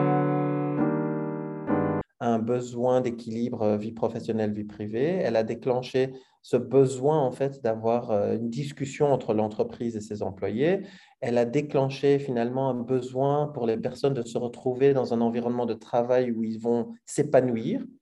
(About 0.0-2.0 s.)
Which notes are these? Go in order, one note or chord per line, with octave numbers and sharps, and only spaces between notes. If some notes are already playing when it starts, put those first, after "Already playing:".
Already playing: D3 F#3 B3
D#3 G3 A#3 D4
G2 D#3 G#3 B3 D4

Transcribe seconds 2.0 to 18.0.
un besoin d'équilibre euh, vie professionnelle, vie privée. Elle a déclenché ce besoin, en fait, d'avoir euh, une discussion entre l'entreprise et ses employés. Elle a déclenché finalement un besoin pour les personnes de se retrouver dans un environnement de travail où ils vont s'épanouir.